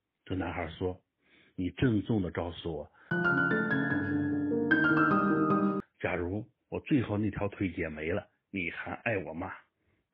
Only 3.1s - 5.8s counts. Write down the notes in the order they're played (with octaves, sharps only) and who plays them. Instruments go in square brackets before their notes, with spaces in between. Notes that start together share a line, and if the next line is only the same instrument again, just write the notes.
[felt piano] F3 F#6
F6
C#3
F#6
A3 A6
C#3 G#6
G2 G#6
D3
D3
A#3
D#3 G6
F6
D#3
E6
G3 D#6
D#3
G3 D#6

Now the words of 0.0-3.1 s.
这男孩说：“你郑重的告诉我，